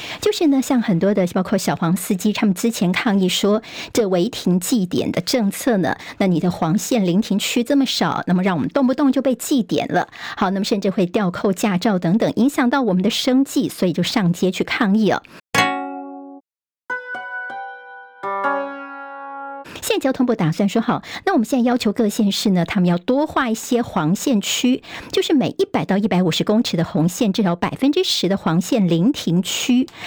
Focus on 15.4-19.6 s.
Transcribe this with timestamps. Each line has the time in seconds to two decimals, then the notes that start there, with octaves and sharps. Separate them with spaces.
15.55 C#4 F#4
16.90 B4
17.14 F#5
17.50 G5
18.23 G3
18.44 C#4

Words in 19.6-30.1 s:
现在交通部打算说，好，那我们现在要求各县市呢，他们要多画一些黄线区，就是每一百到一百五十公尺的红线，至少百分之十的黄线临停区。